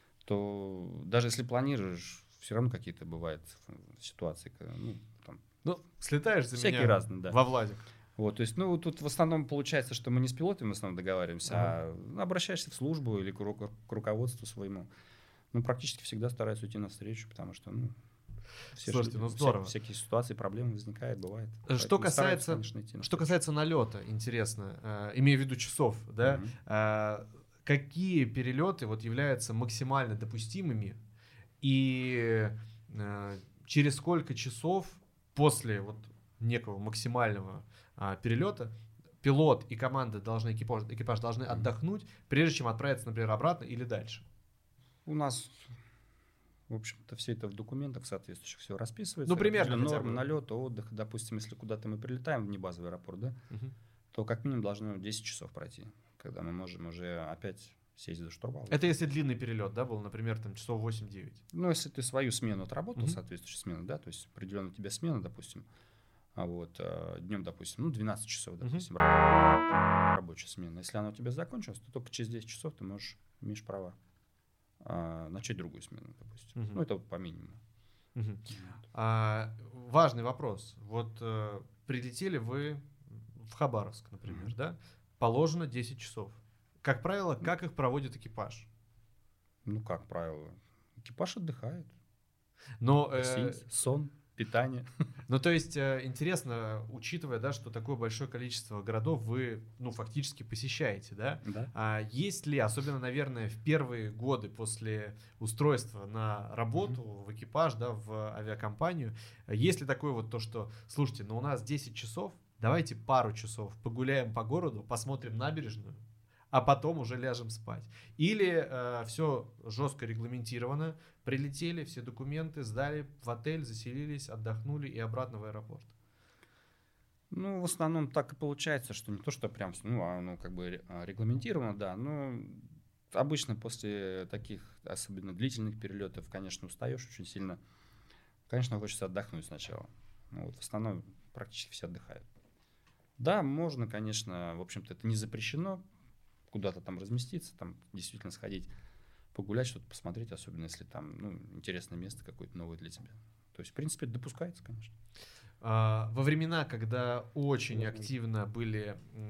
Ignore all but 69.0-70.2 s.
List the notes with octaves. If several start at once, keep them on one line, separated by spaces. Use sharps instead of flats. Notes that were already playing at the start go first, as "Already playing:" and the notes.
Already playing: D#2 D#3 F#3 G#4
E4
F#2 E3 G#3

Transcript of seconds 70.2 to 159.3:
рабочая смена. Если она у тебя закончилась, то только через 10 часов ты можешь, имеешь право а, начать другую смену, допустим. Угу. Ну, это вот по минимуму. Угу. А, важный вопрос. Вот э, прилетели вы в Хабаровск, например, угу. да? Положено 10 часов. Как правило, как их проводит экипаж? Ну, как правило, экипаж отдыхает. Но э, сон питание. Ну, то есть, э, интересно, учитывая, да, что такое большое количество городов вы, ну, фактически посещаете, да? Да. А есть ли, особенно, наверное, в первые годы после устройства на работу, mm-hmm. в экипаж, да, в авиакомпанию, есть ли такое вот то, что, слушайте, ну, у нас 10 часов, давайте пару часов погуляем по городу, посмотрим набережную, а потом уже ляжем спать. Или э, все жестко регламентировано, прилетели, все документы сдали в отель, заселились, отдохнули и обратно в аэропорт. Ну, в основном так и получается, что не то, что прям, ну, а, ну как бы а, регламентировано, да, но обычно после таких, особенно длительных перелетов, конечно, устаешь очень сильно. Конечно, хочется отдохнуть сначала. Ну, вот в основном практически все отдыхают. Да, можно, конечно, в общем-то, это не запрещено, куда-то там разместиться, там действительно сходить, погулять, что-то посмотреть, особенно если там, ну, интересное место какое-то новое для тебя. То есть, в принципе, это допускается, конечно. А, во времена, когда очень активно были